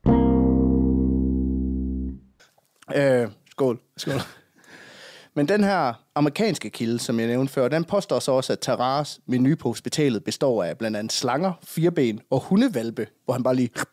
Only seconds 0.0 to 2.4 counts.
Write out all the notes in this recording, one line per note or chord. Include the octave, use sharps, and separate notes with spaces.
C2 A#3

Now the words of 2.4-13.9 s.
Øh, skål. Skål. Men den her amerikanske kilde, som jeg nævnte før, den påstår så også, at Taras menu på hospitalet består af blandt andet slanger, fireben og hundevalpe, hvor han bare lige...